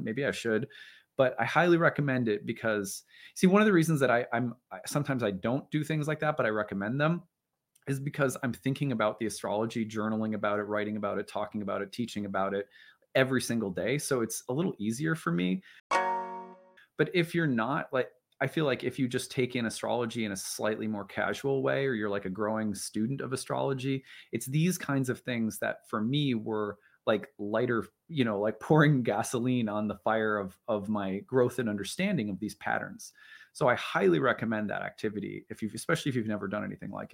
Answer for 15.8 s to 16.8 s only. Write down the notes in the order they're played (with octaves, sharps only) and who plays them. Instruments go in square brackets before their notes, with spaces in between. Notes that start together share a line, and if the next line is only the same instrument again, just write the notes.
[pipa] F#3 A#3 C#6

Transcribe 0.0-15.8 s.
Maybe I should, but I highly recommend it because see, one of the reasons that I, I'm I, sometimes I don't do things like that, but I recommend them is because I'm thinking about the astrology, journaling about it, writing about it, talking about it, teaching about it every single day. So it's a little easier for me.